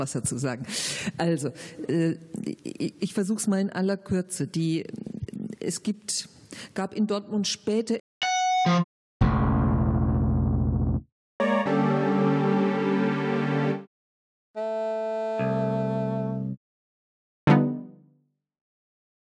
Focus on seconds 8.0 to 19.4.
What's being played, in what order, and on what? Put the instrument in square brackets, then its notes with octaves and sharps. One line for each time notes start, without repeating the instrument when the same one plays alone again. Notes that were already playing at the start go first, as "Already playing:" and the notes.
[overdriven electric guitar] F#5
F3
[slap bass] E1 A1 E2 C#3
[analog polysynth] G#3 A#3 C#5 D5 A#5
D3 G3 A#3 C#4 G4 A4
[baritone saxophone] A3
[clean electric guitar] C2
[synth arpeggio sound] D3 F3 G3 B3 D#4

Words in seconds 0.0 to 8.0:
was dazu sagen. Also, äh, ich versuche es mal in aller Kürze. Die, es gibt, gab in Dortmund späte